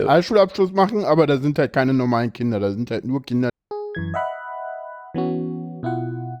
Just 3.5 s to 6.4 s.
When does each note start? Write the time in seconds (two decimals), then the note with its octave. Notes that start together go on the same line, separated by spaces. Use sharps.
3.71 G#4
3.95 F#2 E3 G#6
4.14 D#5 E5 F#5 B5 F#6
5.14 E3 B3 C#4 F#4
5.83 B2 E4 F4 F#5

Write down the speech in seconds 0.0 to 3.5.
einen Realschulabschluss machen, aber da sind halt keine normalen Kinder, da sind halt nur Kinder,